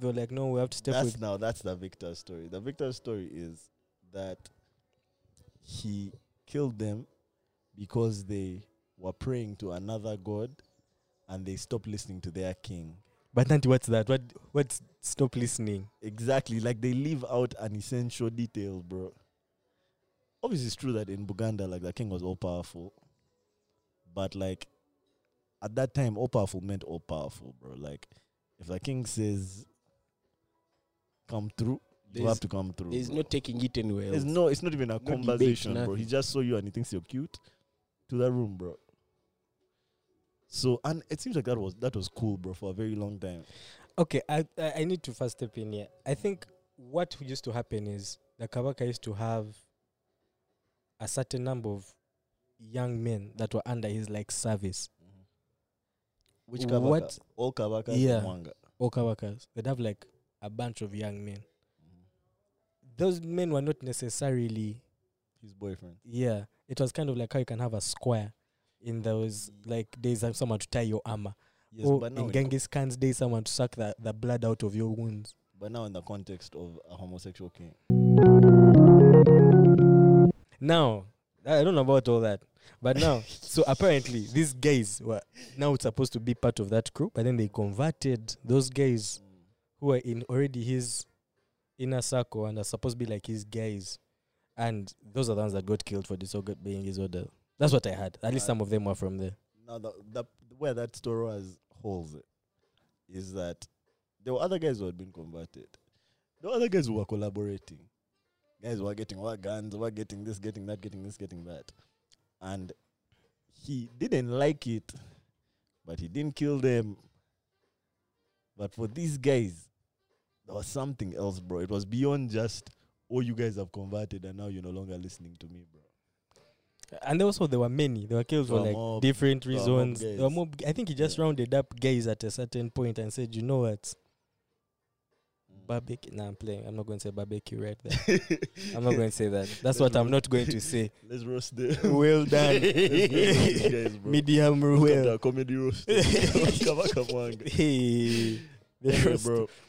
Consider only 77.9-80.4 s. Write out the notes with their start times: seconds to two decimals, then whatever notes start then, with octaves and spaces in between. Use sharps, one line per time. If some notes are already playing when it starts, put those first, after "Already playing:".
Already playing: B2 F#3
78.18 G#4
78.22 B2 F#3 F#4
78.43 F#4
78.48 F4
78.74 C#3 F3 D#4
78.87 F4
79.00 G#4
79.14 A#4
79.26 C#3 F3 A#4
79.39 G#4
79.52 F#4
79.65 F4
79.78 C#3 F3 F4